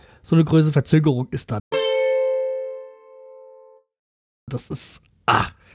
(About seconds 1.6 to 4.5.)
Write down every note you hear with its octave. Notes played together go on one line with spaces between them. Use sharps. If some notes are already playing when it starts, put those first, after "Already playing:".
A4 C5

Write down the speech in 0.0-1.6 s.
So eine größere Verzögerung ist da.